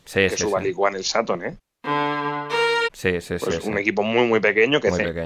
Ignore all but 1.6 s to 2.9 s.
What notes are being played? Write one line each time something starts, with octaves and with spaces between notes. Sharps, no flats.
D3
A#4